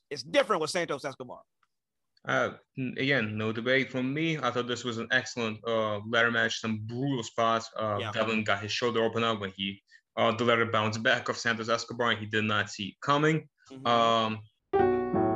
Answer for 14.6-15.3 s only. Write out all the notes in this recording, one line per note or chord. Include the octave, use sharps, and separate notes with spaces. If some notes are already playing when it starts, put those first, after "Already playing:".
G4
B1 F#4
A2 F#3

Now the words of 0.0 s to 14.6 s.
It's different with Santos Escobar. Uh, again, no debate from me. I thought this was an excellent uh, ladder match. Some brutal spots. Uh, Yeah. Devlin got his shoulder open up when he uh, the ladder bounced back off Santos Escobar, and he did not see it coming. Um,